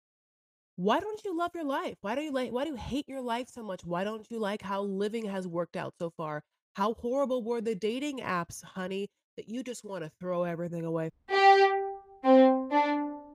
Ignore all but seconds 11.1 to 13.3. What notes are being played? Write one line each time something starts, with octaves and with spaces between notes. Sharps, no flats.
G4
C4
D4